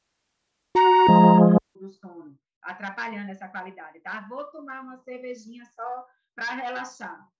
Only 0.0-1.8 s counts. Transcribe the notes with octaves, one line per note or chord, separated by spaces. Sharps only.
F#4 A#5
F3 G#3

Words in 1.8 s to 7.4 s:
do sono, atrapalhando essa qualidade, tá? Vou tomar uma cervejinha só para relaxar.